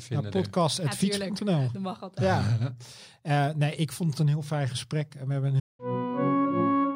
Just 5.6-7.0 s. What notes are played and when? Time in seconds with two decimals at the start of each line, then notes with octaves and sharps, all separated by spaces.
5.81 B2 F#3 B3 B4
6.14 C#3 F#3 C#4 C#5
6.48 A2 F3 C#4 C#5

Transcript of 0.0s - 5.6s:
vinden. Nou, podcast.fiets.nl Dat mag altijd. Ja. uh, nee, ik vond het een heel fijn gesprek. We hebben een